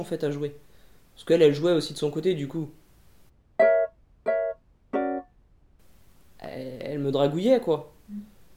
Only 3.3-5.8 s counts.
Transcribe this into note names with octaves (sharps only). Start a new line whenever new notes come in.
A#4 C#5 E5
A#4 C#5 E5
C#4 F#4 A#4 D5